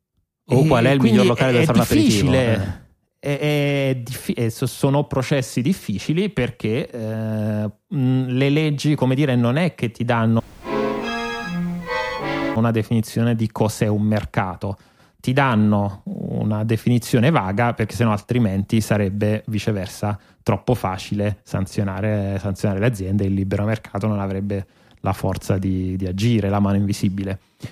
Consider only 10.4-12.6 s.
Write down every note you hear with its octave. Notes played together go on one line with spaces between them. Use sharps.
C#3 A3 C4 E4 F4
A#3 G#5 D#6 E6 G#6
F3
B4 C5 D#5 A5 C#6
D3 G3 C#4 E4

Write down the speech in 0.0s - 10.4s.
O E qual è il miglior locale dove fare un aperitivo. difficile. È- è eh, sono processi difficili perché eh, le leggi, come dire, non è che ti danno